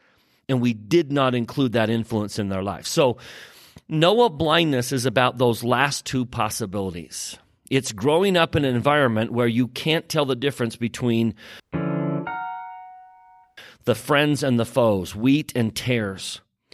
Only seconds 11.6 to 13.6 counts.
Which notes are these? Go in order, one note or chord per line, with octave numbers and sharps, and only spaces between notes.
D3 E3 F3 C#4
F#5 A#5 F6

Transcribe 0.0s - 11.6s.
And we did not include that influence in their life. So Noah blindness is about those last two possibilities. It's growing up in an environment where you can't tell the difference between